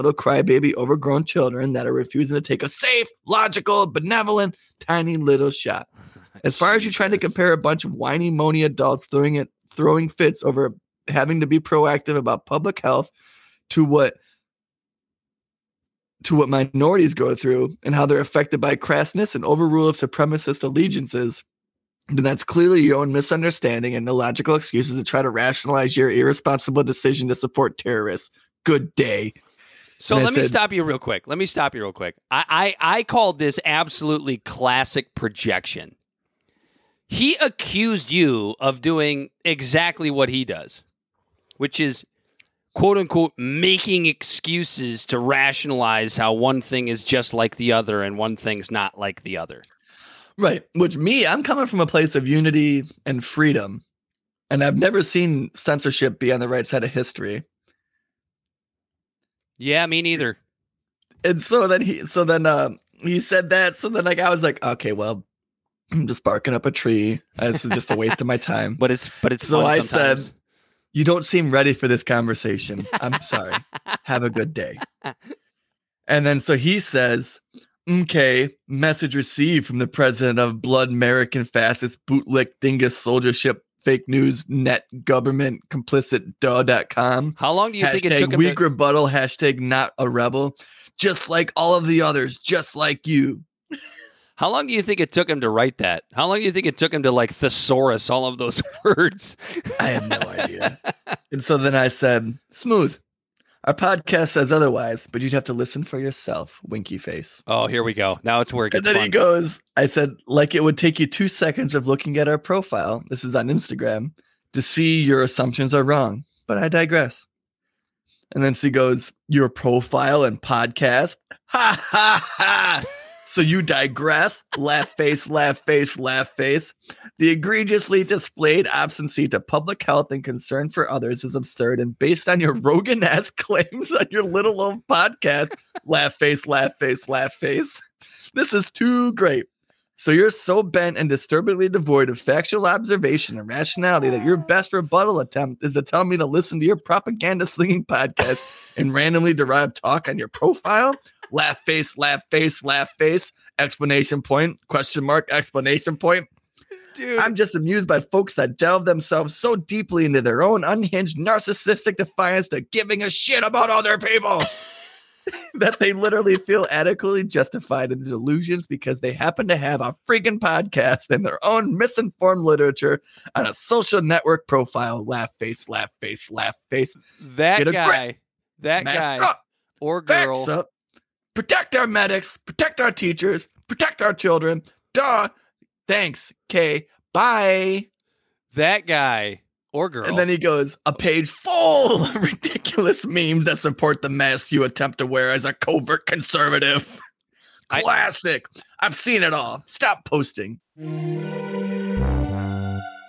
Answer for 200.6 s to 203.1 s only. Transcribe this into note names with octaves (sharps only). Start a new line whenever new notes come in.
D#3 F4
G3 A#4 B4
C2 D4 F#5
G2 F5 F#5